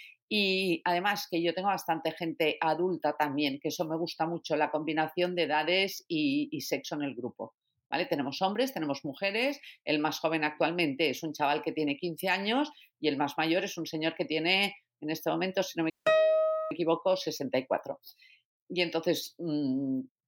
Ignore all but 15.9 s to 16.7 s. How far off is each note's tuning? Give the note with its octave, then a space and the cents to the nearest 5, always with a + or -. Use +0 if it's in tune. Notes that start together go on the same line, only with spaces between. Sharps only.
D#5 +30